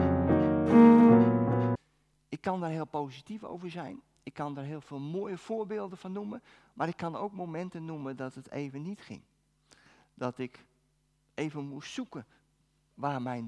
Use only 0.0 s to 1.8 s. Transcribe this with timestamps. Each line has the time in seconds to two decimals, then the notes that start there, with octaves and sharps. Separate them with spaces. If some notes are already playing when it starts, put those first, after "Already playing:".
Already playing: F2 C#3 F#3
0.27 D#3 F#3 A#3 D#4
0.68 D#3 G#3 A#3 D#4
1.09 A#2 F#3 B3
1.47 A#2 F#3 B3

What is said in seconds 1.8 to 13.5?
ik kan daar heel positief over zijn. Ik kan daar heel veel mooie voorbeelden van noemen, maar ik kan ook momenten noemen dat het even niet ging. Dat ik even moest zoeken waar mijn